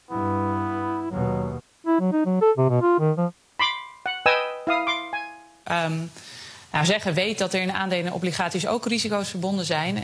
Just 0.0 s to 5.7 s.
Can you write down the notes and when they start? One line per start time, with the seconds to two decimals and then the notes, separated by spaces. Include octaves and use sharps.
0.11 G2 B3 E4
1.11 D#2 B2 F#3
1.87 E4
2.00 F#3
2.12 D#4
2.25 F#3
2.41 A4
2.57 C3
2.69 B2
2.82 F4
3.00 D#3
3.17 F3
3.59 B5 C6 D6
4.06 F#5
4.26 B4 D#5 G5 G#5 D#6 E6
4.67 E4 F5 D#6
4.87 C6 D6
5.13 G#5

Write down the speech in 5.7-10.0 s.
Um, nou, zeggen, weet dat er in aandelen en obligaties ook risico's verbonden zijn.